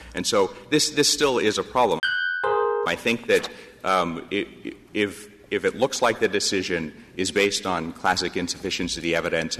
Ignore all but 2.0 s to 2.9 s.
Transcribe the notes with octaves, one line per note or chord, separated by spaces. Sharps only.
F#6 G6
G#4 A#4 C5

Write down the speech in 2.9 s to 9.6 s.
I think that um, it, if, if it looks like the decision is based on classic insufficiency evidence